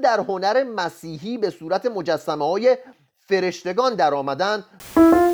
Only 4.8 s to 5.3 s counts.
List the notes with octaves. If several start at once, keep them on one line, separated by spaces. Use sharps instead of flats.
E4
F4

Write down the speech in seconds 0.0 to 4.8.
در هنر مسیحی به صورت مجسمه های فرشتگان در آمدند